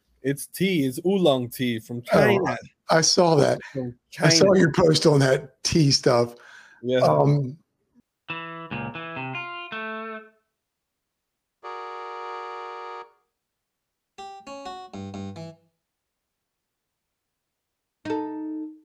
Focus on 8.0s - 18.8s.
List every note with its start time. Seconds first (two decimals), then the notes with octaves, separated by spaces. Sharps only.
8.30 E3
8.71 C#2 A#2
8.95 E3
9.16 C3
9.35 F4
9.72 A3
11.64 F#4 G#4 A#4 D5
14.18 G4
14.47 C#4
14.66 F#4
14.94 G2
15.14 G2
15.36 E3
18.05 D#4 A4